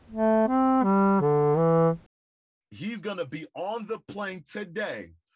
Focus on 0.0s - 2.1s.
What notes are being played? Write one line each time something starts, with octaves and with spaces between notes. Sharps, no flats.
A3
C4
G3
D3
E3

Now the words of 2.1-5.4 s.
he's gonna be on the plane today